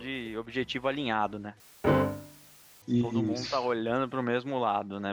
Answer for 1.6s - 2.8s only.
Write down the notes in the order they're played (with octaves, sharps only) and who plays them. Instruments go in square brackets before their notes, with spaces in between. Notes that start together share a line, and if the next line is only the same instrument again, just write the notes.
[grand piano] G1 G2 D3 C4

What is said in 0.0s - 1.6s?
Questão de objetivo alinhado, né?